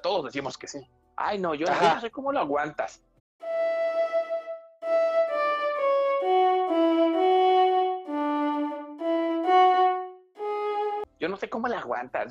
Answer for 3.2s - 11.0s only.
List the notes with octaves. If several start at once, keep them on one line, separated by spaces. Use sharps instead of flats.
E5
E5
D5
C#5
F#4
E4
F#4
D4
E4
F#4
G#4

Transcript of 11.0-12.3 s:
Yo no sé cómo lo aguantas.